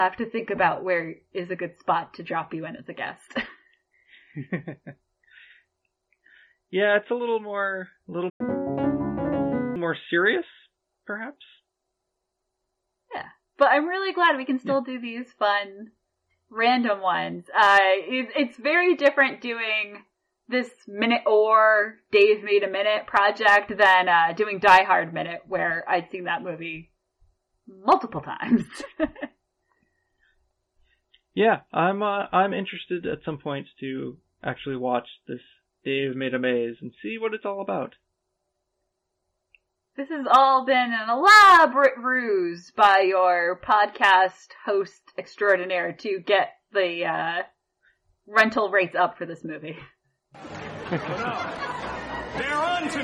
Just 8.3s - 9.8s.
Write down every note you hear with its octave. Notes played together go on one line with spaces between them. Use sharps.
B3
F#3 C#4
C#3
C#4
C#2 D4
C#2
E3 C#4
D4
C#3 C#4
B3